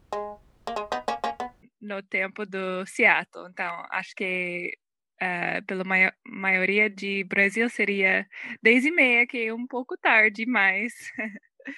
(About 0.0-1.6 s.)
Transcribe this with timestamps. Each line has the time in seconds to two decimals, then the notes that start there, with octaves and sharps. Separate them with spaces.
0.13 G#3
0.67 A#3
0.76 G#3
0.92 B3 D#4
1.08 A#3 C#4
1.24 A#3 C#4
1.40 B3